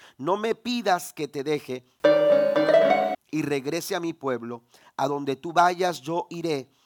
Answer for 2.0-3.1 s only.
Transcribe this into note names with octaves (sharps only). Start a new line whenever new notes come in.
D#3 D5
G#3 C#4
D#3 D5
D#5
E5
G#3 C#4
F#5